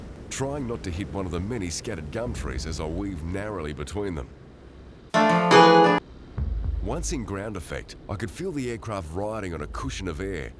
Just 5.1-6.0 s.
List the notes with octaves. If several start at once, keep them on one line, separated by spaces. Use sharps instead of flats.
A3 D4 F4
F3
E3 G#4 B4
D4 G#4